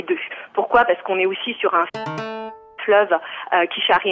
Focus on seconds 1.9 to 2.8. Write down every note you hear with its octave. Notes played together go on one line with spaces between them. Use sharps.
A3
D#3
A3